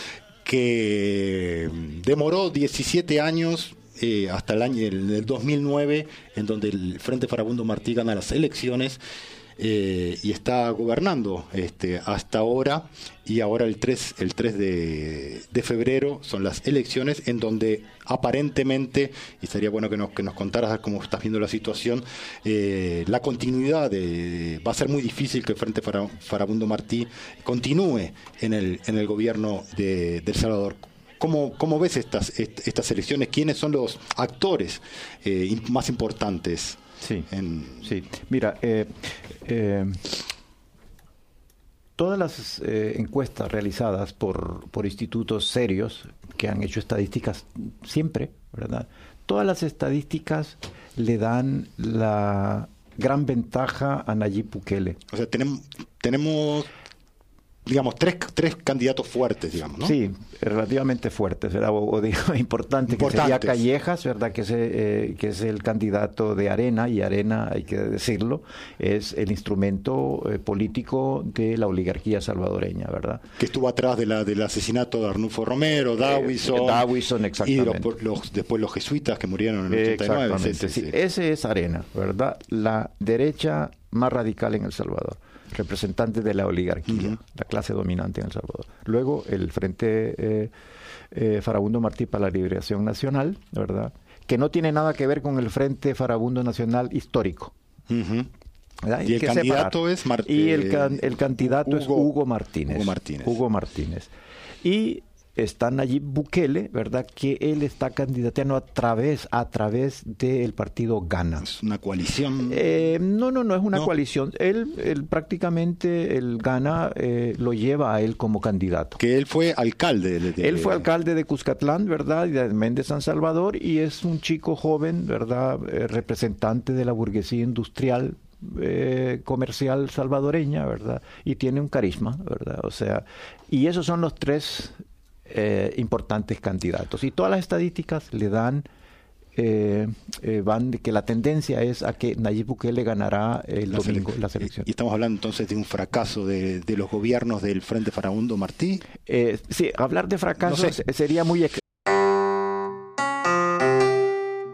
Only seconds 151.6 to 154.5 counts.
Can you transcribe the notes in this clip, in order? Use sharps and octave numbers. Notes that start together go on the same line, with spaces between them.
G2
C#4
F3
C3
G4